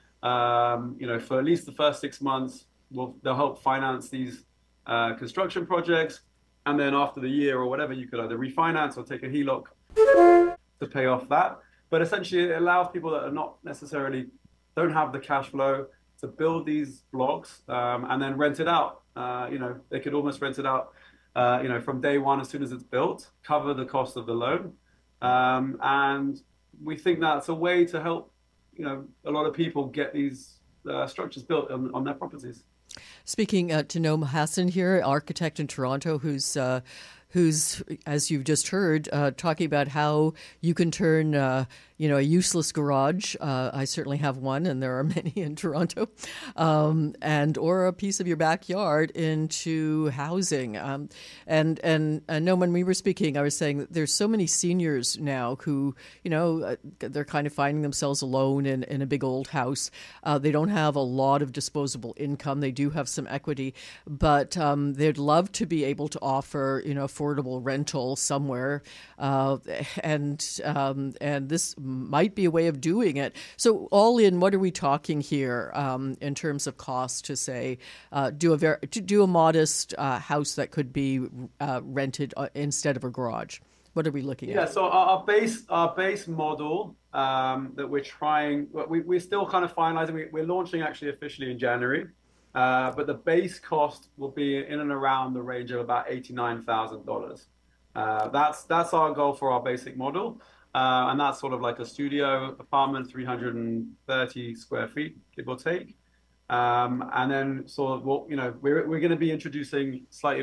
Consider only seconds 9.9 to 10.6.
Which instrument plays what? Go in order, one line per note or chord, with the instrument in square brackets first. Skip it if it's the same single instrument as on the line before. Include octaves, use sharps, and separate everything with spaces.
[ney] A4
C#5
F4